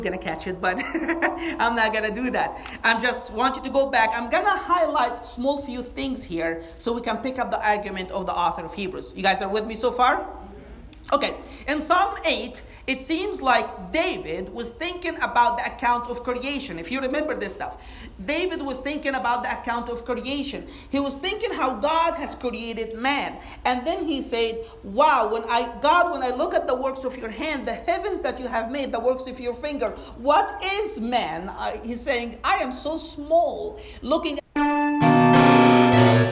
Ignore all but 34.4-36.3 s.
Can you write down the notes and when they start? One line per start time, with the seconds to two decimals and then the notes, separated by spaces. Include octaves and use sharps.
34.56 D4 A5
35.02 B2 D#3 A#3 A5
35.34 C#4 G4 B4 C5
35.93 A#2 C#5 E5